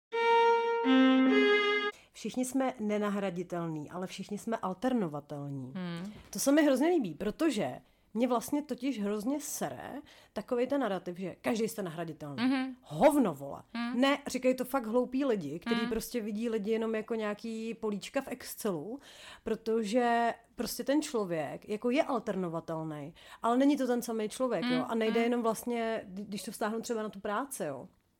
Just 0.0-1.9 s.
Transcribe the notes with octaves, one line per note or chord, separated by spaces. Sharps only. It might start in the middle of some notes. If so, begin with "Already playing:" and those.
A#4
C4
G#4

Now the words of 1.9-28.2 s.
Všichni jsme nenahraditelní, ale všichni jsme alternovatelní. Hmm. To se mi hrozně líbí, protože mě vlastně totiž hrozně sere takový ten narrativ, že každý jste nahraditelný. Mm-hmm. Hovno, vole. Mm. Ne, říkají to fakt hloupí lidi, kteří mm. prostě vidí lidi jenom jako nějaký políčka v Excelu, protože prostě ten člověk jako je alternovatelný, ale není to ten samý člověk, mm. jo. A nejde mm. jenom vlastně, když to vztáhnu třeba na tu práci, jo